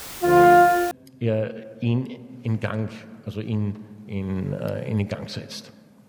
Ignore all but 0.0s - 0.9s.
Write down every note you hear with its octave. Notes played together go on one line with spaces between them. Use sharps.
D2 D3 F3 F4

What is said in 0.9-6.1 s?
er ihn in Gang, also in, in, äh, in den Gang setzt.